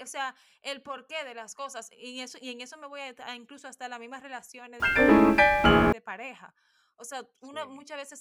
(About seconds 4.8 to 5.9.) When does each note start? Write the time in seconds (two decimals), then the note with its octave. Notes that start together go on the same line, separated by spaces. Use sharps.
4.82 F6 G6 C7 E7
4.96 C4 D4 A#4 A6 D7
5.08 G#3 A3 C#4 D#4 E4 G#4
5.38 D5 G#5 G6 A6 B6 D7
5.64 D1 A#1 E3 G#4 F6 F#7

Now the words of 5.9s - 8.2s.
de pareja. O sea, uno muchas veces